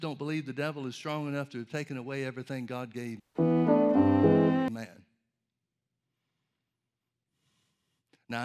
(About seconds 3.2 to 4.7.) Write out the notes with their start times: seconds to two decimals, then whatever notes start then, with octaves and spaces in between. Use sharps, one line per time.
3.38 E3 B3
3.66 A3 D4
3.94 G2 C4
4.23 E3 G#3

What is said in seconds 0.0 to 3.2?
don't believe the devil is strong enough to have taken away everything God gave